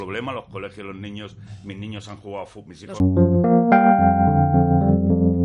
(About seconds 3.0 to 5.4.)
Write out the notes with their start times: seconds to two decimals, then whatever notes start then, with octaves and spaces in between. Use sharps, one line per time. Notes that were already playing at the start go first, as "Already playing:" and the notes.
Already playing: F#2
3.17 F3
3.44 A#3
3.72 G3 F5 G5
3.99 F2
4.27 D3
4.53 F2
4.81 G3
5.10 F2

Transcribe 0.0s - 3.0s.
problema. Los colegios, los niños, mis niños han jugado fútbol. Mis hijos Los